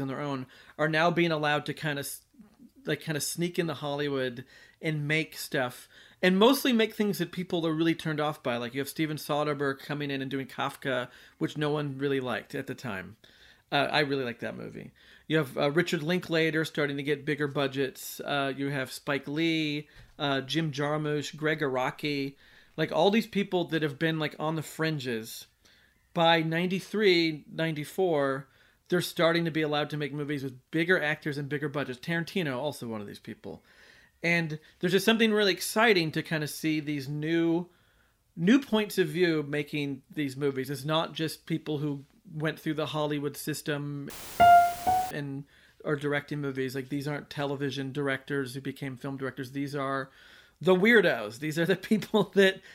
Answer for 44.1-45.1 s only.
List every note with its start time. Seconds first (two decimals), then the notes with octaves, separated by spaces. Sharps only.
44.40 F5
44.87 F#5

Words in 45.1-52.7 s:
and are directing movies. Like these aren't television directors who became film directors. These are the weirdos. These are the people that